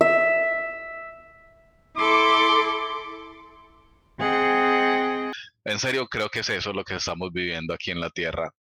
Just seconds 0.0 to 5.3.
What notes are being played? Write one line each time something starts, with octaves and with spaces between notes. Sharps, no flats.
E5
E4 A4 C6 D6
C4 G#4 D#5 F#5 G5